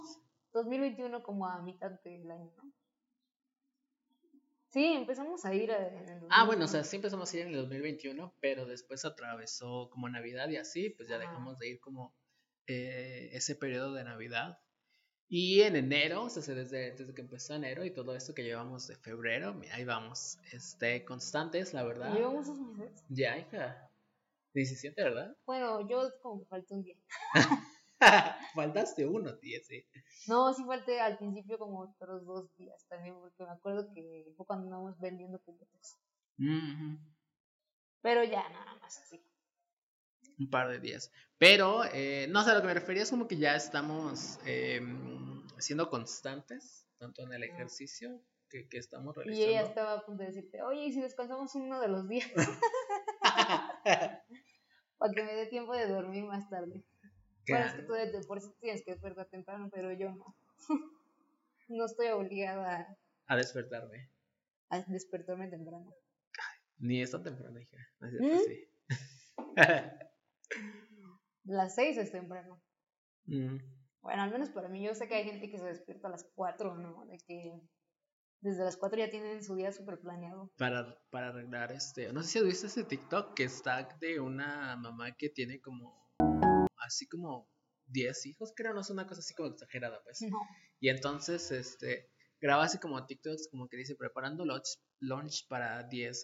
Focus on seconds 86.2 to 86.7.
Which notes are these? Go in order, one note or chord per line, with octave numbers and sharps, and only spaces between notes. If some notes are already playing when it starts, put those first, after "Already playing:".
Already playing: D#2 E5 F#5
F#3 G#5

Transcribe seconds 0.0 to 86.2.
No, 2021 como a mitad del año, ¿no? Sí, empezamos a ir a- en el Ah, bueno, o 2021. sea, sí empezamos a ir en el 2021, pero después atravesó como Navidad y así, pues ya dejamos de ir como eh, ese periodo de Navidad. Y en enero, o sea, desde, desde que empezó enero y todo esto que llevamos de febrero, ahí vamos, este, constantes, la verdad. Llevamos dos meses. Ya, hija. 17, ¿verdad? Bueno, yo como que falté un día. Faltaste uno, tía, sí. No, sí falté al principio como otros dos días también, porque me acuerdo que fue cuando andábamos vendiendo. Ujú. Pero ya, nada más así. un par de días. Pero, eh, no sé, a lo que me refería es como que ya estamos eh, siendo constantes, tanto en el ejercicio que, que estamos Y realizando. ella estaba a punto de decirte, oye, ¿y si descansamos uno de los días? Para que me dé tiempo de dormir más tarde. Bueno, es que tú de por sí tienes que despertar temprano, pero yo no. no estoy obligada A despertarme. a despertarme temprano. Ni es tan temprano, hija. No es ¿Mm? sí. Las seis es temprano. Mm, Bueno, al menos para mí, yo sé que hay gente que se despierta a las cuatro, ¿no? De que desde las cuatro ya tienen su día súper planeado. para, para arreglar este. No sé si has visto ese TikTok que está de una mamá que tiene como.